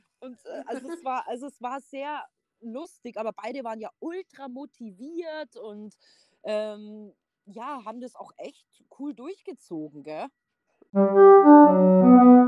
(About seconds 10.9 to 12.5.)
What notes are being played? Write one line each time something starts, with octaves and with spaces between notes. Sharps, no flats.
G3
G4
D4
F#3
B3
B3